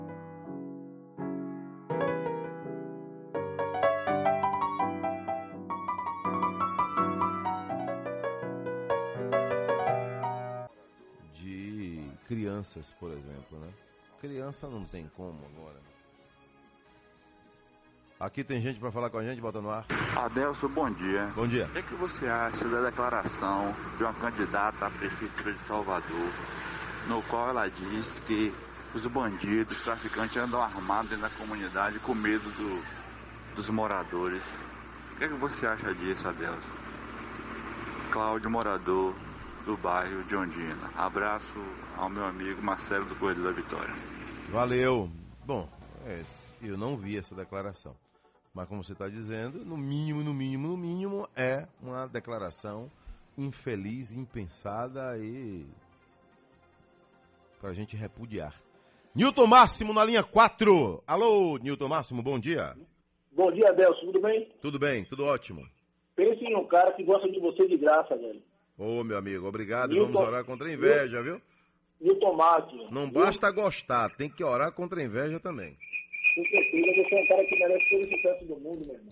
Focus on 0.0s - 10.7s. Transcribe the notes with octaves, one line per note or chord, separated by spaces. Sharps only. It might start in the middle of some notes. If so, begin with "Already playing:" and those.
Already playing: G2 E3 B3 D4
B4
C#3 F#3 C#4 E4
C#3 F#3 C#4 E4
C#3 E3 G3 B3 E4 A#4
C#5
B4
A#4
B4
C#3 E3 G3 B3 E4
G2 D3 G3 A#4 C#5
A#4 C#5
F#5
C#5 E5
G2 D3 G3 D5 F#5
E5 G5
G5 B5
B5
A#5 C#6
G2 F#3 B3 E4 G5 B5
E5 G5
E5 G5
G2 F#3 B3 E4
A#5 C#6
B5 D6
B5
A#5 C#6
G2 F#3 B3 E4 B5 D6
C#6
B5 D6
C#6 E6
B5 D6
G2 F#3 B3 E4 C#6 E6
B5 D6
F#5 A#5
B2 F#3 C#4 E4 E5 G5
F#5
C#5 E5
B4 D5
A#4 C#5
B2 F#3 C#4 E4 B4
B4
A#4 C#5
B2 G3 B3
C#5 E5
B4 D5
A#4 C#5
F#5
B2 G3 B3 E5 G5
F#5 A#5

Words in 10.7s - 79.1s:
de crianças, por exemplo, né? Criança não tem como agora. Aqui tem gente para falar com a gente, bota no ar. Adelso, bom dia. Bom dia. O que, é que você acha da declaração de uma candidata à Prefeitura de Salvador, no qual ela diz que os bandidos, traficantes andam armados dentro da comunidade com medo do, dos moradores? O que, é que você acha disso, Adelso? Cláudio, morador do bairro de Ondina. Abraço ao meu amigo Marcelo do Correio da Vitória. Valeu. Bom, é, eu não vi essa declaração. Mas como você está dizendo, no mínimo, no mínimo, no mínimo, é uma declaração infeliz, impensada e para a gente repudiar. Newton Máximo na linha 4. Alô, Newton Máximo, bom dia. Bom dia, Adelso, tudo bem? Tudo bem, tudo ótimo. Pense em um cara que gosta de você de graça, velho. Ô, meu amigo, obrigado. Newton- Vamos orar contra a inveja, viu? Newton Máximo. Não basta gostar, tem que orar contra a inveja também. Com certeza, você é um cara que merece todo o sucesso do mundo, meu irmão.